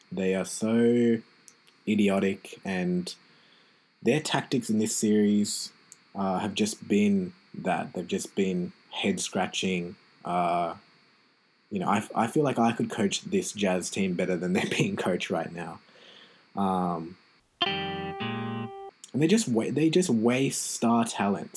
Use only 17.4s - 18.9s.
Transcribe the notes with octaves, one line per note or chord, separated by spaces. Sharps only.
F4
F2 D#3 G3 G4
A#2 G#3